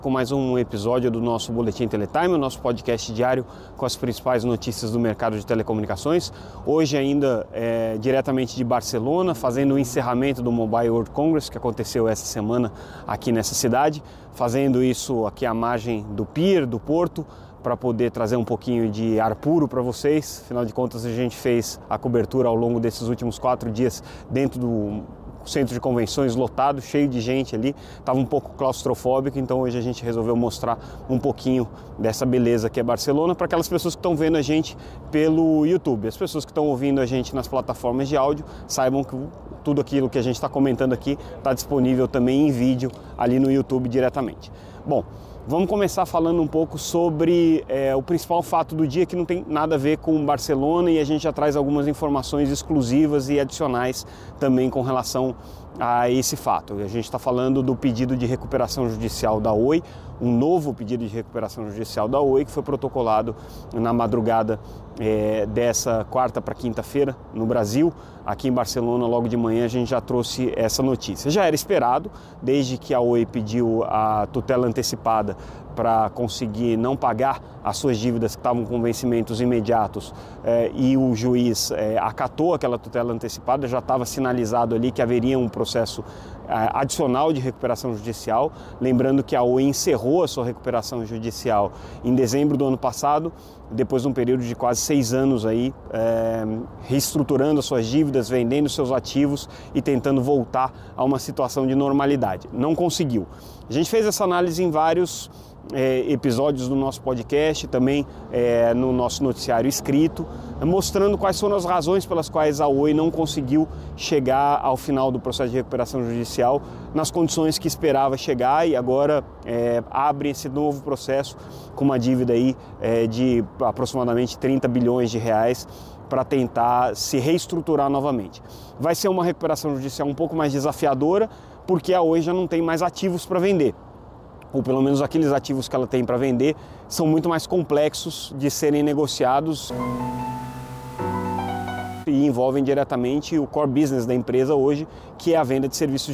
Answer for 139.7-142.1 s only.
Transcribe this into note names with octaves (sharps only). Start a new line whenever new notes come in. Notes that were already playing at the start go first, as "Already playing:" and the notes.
Already playing: C2 B2 G3 B3
C6
A5
A5
G2 F#3 B3 A5
B5
A5
G5
F#5
F#5
F#5